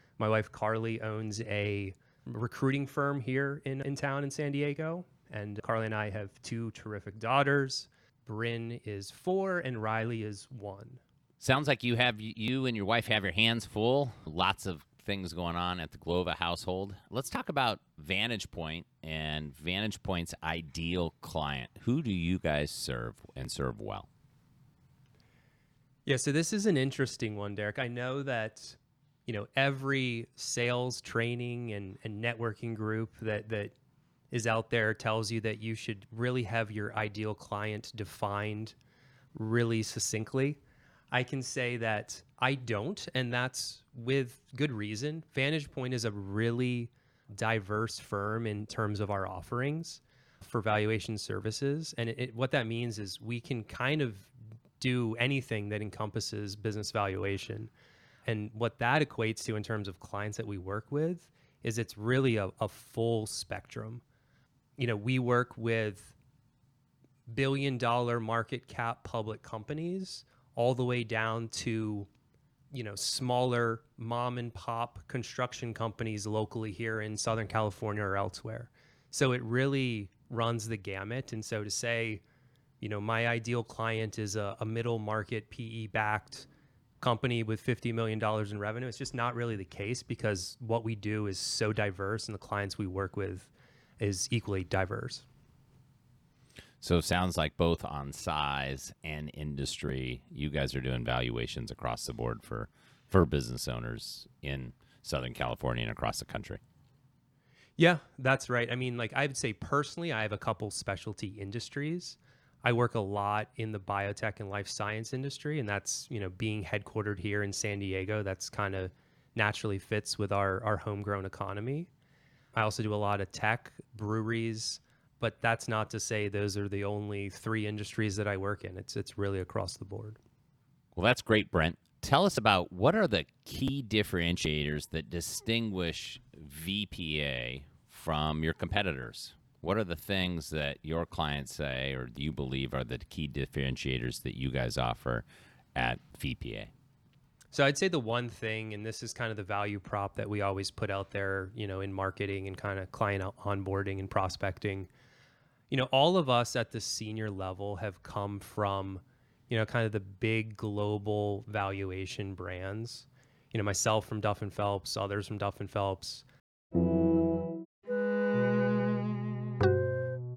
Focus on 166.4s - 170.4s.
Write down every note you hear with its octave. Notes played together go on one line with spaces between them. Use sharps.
F2 E3 F#3 E4
G#3 B4
B2
G2 F#4 C5